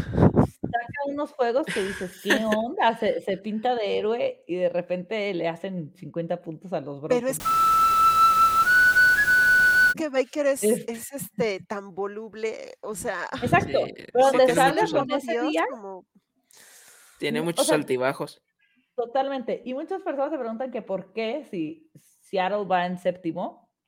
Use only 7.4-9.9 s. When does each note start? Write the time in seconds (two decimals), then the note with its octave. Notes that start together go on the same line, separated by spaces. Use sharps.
7.45 E6
8.66 F#6
8.95 F#6
9.17 G#6
9.26 F#6